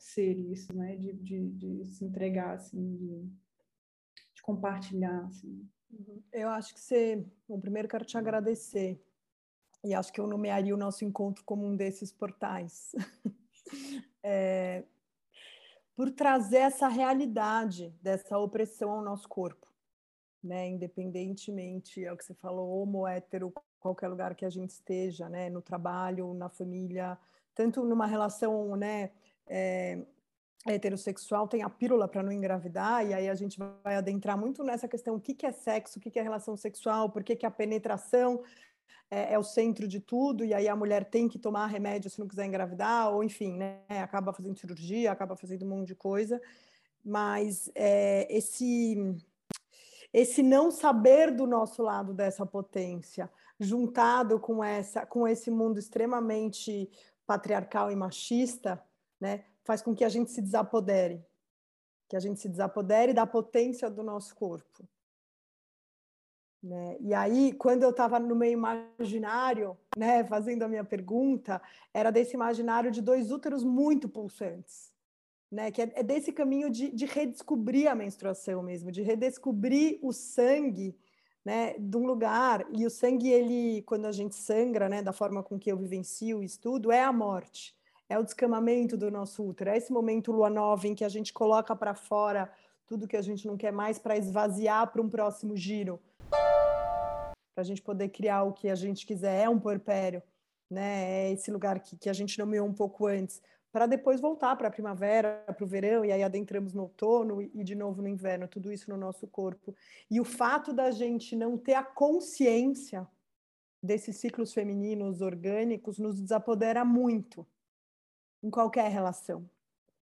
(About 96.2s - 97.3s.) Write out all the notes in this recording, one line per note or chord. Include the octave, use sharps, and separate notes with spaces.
D5 E5 F5 A5 D6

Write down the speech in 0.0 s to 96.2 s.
ser isso, né, de, de, de se entregar, assim, de, de compartilhar, assim. Uhum. Eu acho que você, bom, primeiro quero te agradecer, e acho que eu nomearia o nosso encontro como um desses portais. é, por trazer essa realidade dessa opressão ao nosso corpo, né? Independentemente, é o que você falou, homo, hétero, qualquer lugar que a gente esteja, né? No trabalho, na família, tanto numa relação, né? É, heterossexual tem a pílula para não engravidar, e aí a gente vai adentrar muito nessa questão: o que, que é sexo, o que, que é relação sexual, por que, que a penetração é, é, o centro de tudo, e aí a mulher tem que tomar remédio se não quiser engravidar, ou enfim, né, acaba fazendo cirurgia, acaba fazendo um monte de coisa. Mas é, esse, esse não saber do nosso lado dessa potência, juntado com, essa, com esse mundo extremamente patriarcal e machista, né, faz com que a gente se desapodere, que a gente se desapodere da potência do nosso corpo. Né? E aí, quando eu estava no meio imaginário, né, fazendo a minha pergunta, era desse imaginário de dois úteros muito pulsantes, né? que é, é desse caminho de, de redescobrir a menstruação mesmo, de redescobrir o sangue né, de um lugar. E o sangue, ele, quando a gente sangra, né, da forma com que eu vivencio e estudo, é a morte, é o descamamento do nosso útero, é esse momento lua nova em que a gente coloca para fora tudo que a gente não quer mais para esvaziar para um próximo giro